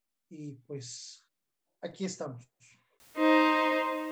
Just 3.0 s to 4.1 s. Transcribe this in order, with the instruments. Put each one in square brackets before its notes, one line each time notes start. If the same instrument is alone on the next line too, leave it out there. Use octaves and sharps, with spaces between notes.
[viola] D#4 C5